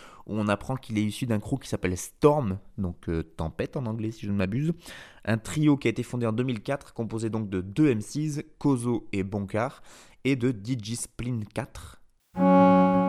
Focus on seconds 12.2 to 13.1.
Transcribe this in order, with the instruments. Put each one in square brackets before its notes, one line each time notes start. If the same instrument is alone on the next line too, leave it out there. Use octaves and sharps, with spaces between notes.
[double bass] F#3 C#4